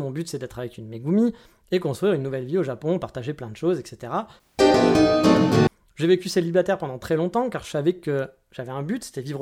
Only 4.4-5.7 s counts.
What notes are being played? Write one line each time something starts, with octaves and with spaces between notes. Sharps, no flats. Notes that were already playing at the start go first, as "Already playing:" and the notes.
D4 G4 C5 D#5 G5
F3 B3 A4 E5
D#4
F#3 G#3 A3 C4 D4 D#4
C#3
C3 D#3 A3 A#3 F#4